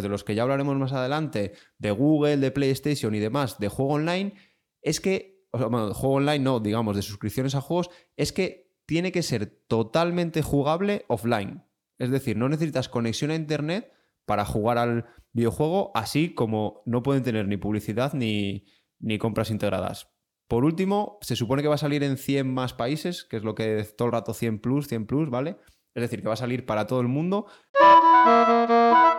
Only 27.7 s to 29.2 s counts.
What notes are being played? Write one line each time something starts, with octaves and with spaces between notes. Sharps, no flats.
C#5
E4 D5
E4
F#5
A#3 E5
A#3
A#3
E4 F#5
E5